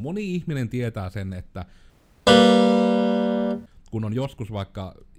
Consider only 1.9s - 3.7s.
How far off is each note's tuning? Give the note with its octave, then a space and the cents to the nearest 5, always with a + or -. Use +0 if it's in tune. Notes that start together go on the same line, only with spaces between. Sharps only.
G3 +0 A#3 +0 B4 +0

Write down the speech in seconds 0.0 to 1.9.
Moni ihminen tietää sen, että